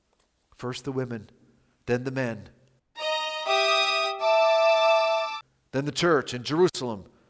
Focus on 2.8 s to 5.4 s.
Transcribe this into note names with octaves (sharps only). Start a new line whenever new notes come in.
D#5 A#5
G4 E5 D#6
E5 A5 D6 E6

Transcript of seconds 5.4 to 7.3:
then the church in Jerusalem,